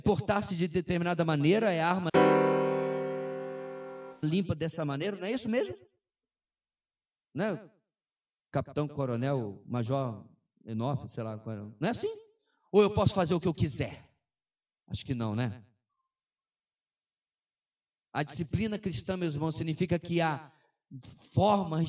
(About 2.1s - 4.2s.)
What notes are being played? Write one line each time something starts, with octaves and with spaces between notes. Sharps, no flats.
D#3 G3 C4 F#4 B4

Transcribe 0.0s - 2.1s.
portar-se de determinada maneira, é arma